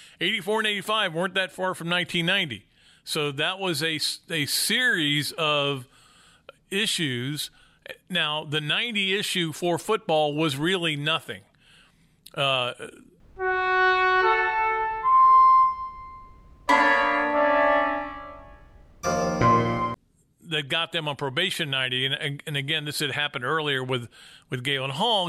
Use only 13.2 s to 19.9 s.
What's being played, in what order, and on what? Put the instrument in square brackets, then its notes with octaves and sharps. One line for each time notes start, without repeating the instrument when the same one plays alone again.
[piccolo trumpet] F#4
A4
C6
[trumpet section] A#3 B3 C#5 [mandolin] D4 B5
[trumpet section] C#4 D5 E5
[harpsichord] D#2 F3 D6
[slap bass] A#2 [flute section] C6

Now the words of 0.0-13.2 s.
84 and 85 weren't that far from 1990. So that was a, a series of issues. Now, the 90 issue for football was really nothing. Uh,